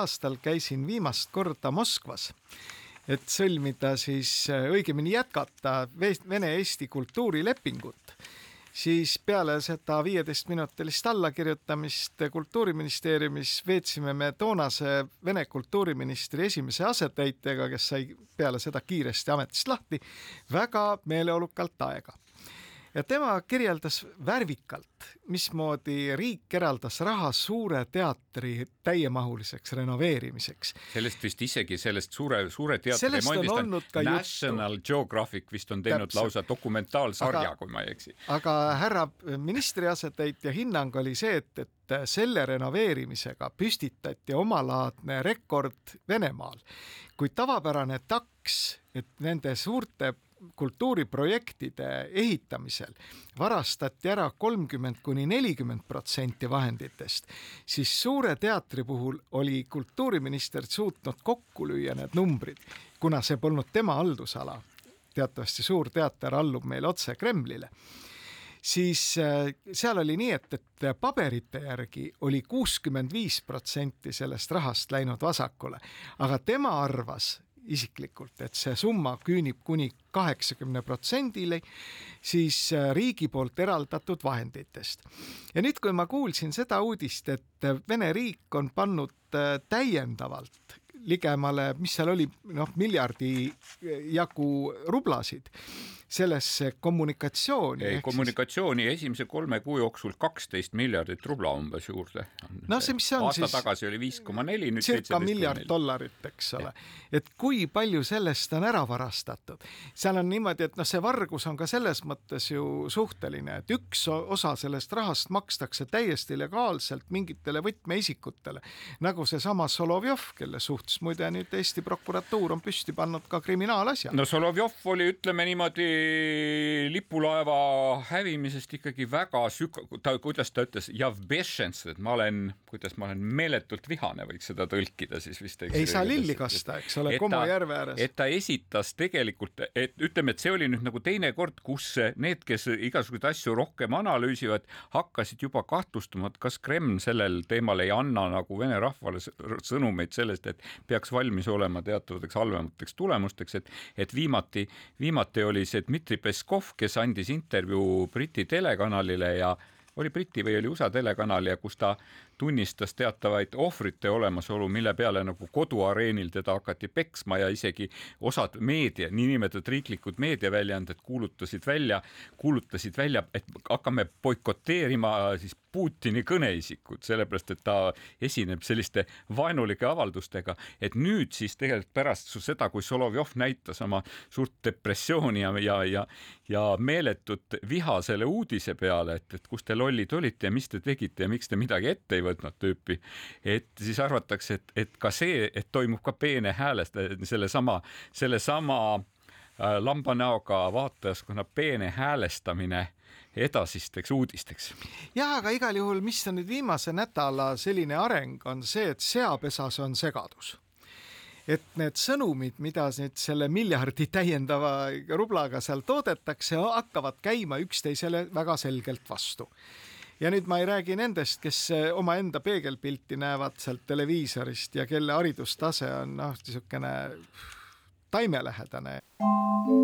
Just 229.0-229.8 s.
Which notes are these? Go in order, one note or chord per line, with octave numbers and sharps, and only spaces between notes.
G#3 E5 G5 G#5 C6
C4 A4 C#5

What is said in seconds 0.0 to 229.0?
aastal käisin viimast korda Moskvas et sõlmida siis, õigemini jätkata Vene-Eesti kultuurilepingut. Siis peale seda viieteistminutilist allakirjutamist Kultuuriministeeriumis veetsime me toonase Vene kultuuriministri esimese asetäitjaga, kes sai peale seda kiiresti ametist lahti, väga meeleolukalt aega ja tema kirjeldas värvikalt, mismoodi riik eraldas raha Suure teatri täiemahuliseks renoveerimiseks. sellest vist isegi sellest suure, suure teatri remondist on National juttu. Geographic vist on teinud Täpselt. lausa dokumentaalsarja, kui ma ei eksi. aga härra ministri asetäitja hinnang oli see, et, et selle renoveerimisega püstitati omalaadne rekord Venemaal, kuid tavapärane taks, et nende suurte kultuuriprojektide ehitamisel varastati ära kolmkümmend kuni nelikümmend protsenti vahenditest, siis Suure teatri puhul oli kultuuriminister suutnud kokku lüüa need numbrid, kuna see polnud tema haldusala. teatavasti Suur teater allub meil otse Kremlile siis äh, seal oli nii, et, et paberite järgi oli kuuskümmend viis protsenti sellest rahast läinud vasakule, aga tema arvas, isiklikult, et see summa küünib kuni kaheksakümne protsendile siis äh, riigi poolt eraldatud vahenditest. ja nüüd, kui ma kuulsin seda uudist, et Vene riik on pannud äh, täiendavalt ligemale, mis seal oli, noh, miljardi jagu rublasid sellesse kommunikatsiooni. ei, kommunikatsiooni siis... esimese kolme kuu jooksul kaksteist miljardit rubla umbes juurde. no see, mis see on aasta siis? aasta tagasi oli viis koma neli, nüüd circa miljard dollarit, eks ole. et kui palju sellest on ära varastatud. seal on niimoodi, et noh, see vargus on ka selles mõttes ju suhteline, et üks osa sellest rahast makstakse täiesti legaalselt mingitele võtmeisikutele, nagu seesama Solovjov, kelle suhtes muide nüüd Eesti prokuratuur on püsti pannud ka kriminaalasja. no Solovjov oli, ütleme niimoodi lipulaeva hävimisest ikkagi väga sük-, ta, kuidas ta ütles, et ma olen, kuidas ma olen meeletult vihane, võiks seda tõlkida siis vist. ei saa lilli kasta, eks ole, Koma järve ääres. et ta esitas tegelikult, et ütleme, et see oli nüüd nagu teine kord, kus need, kes igasuguseid asju rohkem analüüsivad, hakkasid juba kahtlustama, et kas Kreml sellel teemal ei anna nagu vene rahvale sõnumeid sellest, et peaks valmis olema teatavateks halvemateks tulemusteks, et, et viimati, viimati oli see Dmitri Peskov, kes andis intervjuu Briti telekanalile ja oli Briti või oli USA telekanal ja kus ta tunnistas teatavaid ohvrite olemasolu, mille peale nagu koduareenil teda hakati peksma ja isegi osad meedia, niinimetatud riiklikud meediaväljaanded kuulutasid välja, kuulutasid välja, et hakkame boikoteerima siis Putini kõneisikud, sellepärast et ta esineb selliste vaenulike avaldustega, et nüüd siis tegelikult pärast seda, kui Solovjov näitas oma suurt depressiooni ja, ja, ja, ja meeletut viha selle uudise peale, et, et kus te lollid olite ja mis te tegite ja miks te midagi ette ei võtnud tüüpi. et siis arvatakse, et, et ka see, et toimub ka peene häälest, sellesama, sellesama äh, lambanäoga vaatajaskonna peene häälestamine edasisteks uudisteks. jah, aga igal juhul, mis on nüüd viimase nädala selline areng, on see, et seapesas on segadus et need sõnumid, mida nüüd selle miljardi täiendava rublaga seal toodetakse, hakkavad käima üksteisele väga selgelt vastu ja nüüd ma ei räägi nendest, kes eh, omaenda peegelpilti näevad sealt televiisorist ja kelle haridustase on noh, niisugune taimelähedane